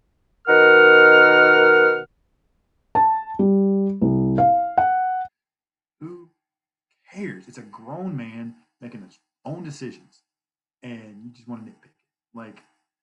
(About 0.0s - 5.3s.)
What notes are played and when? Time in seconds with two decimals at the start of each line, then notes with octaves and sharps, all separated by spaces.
0.47 B2 D#3 A#4 F#5 F6
2.95 A5
3.39 G3
4.02 C2
4.38 F5
4.78 F#5